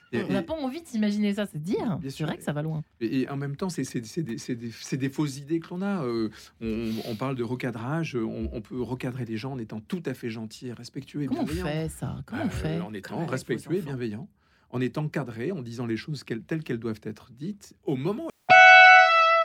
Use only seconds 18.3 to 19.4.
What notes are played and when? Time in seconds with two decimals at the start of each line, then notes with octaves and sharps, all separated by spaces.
18.51 E5 F#5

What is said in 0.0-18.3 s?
on n'a pas envie d'imaginer ça c'est dire. C'est vrai que ça va loin. Et, en même temps c'est des, des, fausses idées que l'on a. On, parle de recadrage. On, peut recadrer les gens en étant tout à fait gentil et respectueux et Comment bienveillant. on fait ça? Comment on fait? En étant respectueux et bienveillant en étant cadré, en disant les choses telles qu'elles doivent être dites, au moment où